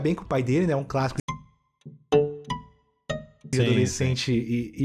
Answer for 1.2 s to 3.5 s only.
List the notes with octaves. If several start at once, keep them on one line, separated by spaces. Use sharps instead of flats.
C6
D3
B5
D#5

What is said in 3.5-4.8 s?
de sim, adolescente e,